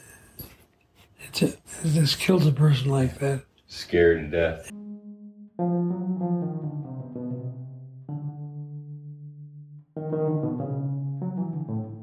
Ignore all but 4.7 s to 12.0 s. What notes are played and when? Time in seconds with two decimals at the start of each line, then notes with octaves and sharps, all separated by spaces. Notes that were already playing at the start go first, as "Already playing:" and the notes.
Already playing: G#3
5.59 F3
5.91 F#3
6.16 E3
6.21 F3
6.42 D#3
6.63 D3
6.85 C3
7.00 B2
7.15 B2
7.31 C3
8.09 D3
9.97 D#3
10.13 D#3
10.28 D3
10.43 B2
10.60 C#3
11.22 F#3
11.38 E3
11.53 D3
11.69 A2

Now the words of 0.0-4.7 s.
ju- it killed a person like that. Scared to death.